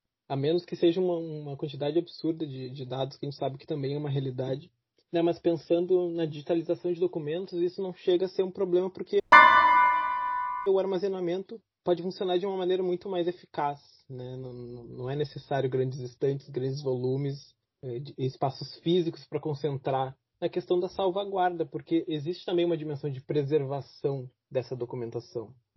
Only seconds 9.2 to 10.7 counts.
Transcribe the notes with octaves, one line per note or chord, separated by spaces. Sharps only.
B5 C6 D6 F#6 A6 C7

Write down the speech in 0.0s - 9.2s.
a menos que seja uma, uma quantidade absurda de, de, dados que a gente sabe que também é uma realidade. Né, mas pensando na digitalização de documentos, isso não chega a ser um problema porque